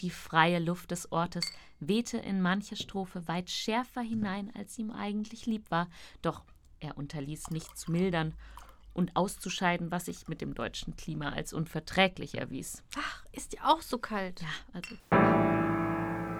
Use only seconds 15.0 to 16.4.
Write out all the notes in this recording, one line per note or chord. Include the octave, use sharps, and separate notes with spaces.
A#1 A2 E3 G3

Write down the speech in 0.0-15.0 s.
die freie Luft des Ortes wehte in manche Strophe weit schärfer hinein, als ihm eigentlich lieb war, doch er unterließ nicht zu mildern und auszuscheiden, was sich mit dem deutschen Klima als unverträglich erwies. Ach, ist ja auch so kalt. Ja, also